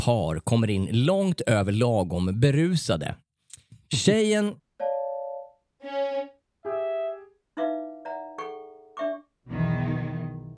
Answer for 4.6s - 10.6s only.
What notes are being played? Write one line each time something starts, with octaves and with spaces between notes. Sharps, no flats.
C#5 D5 F5 A5
C#4
G4 G#4 E5
D#4 E4 B4 E5 F5 D6
D5 E5 F#5 A#5
G#4 A4 F#5 G5 C#6
D4 D5 E5 G5 C#6 D6
B1 E2 D#3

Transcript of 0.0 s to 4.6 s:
par kommer in långt över lagom berusade. Tjejen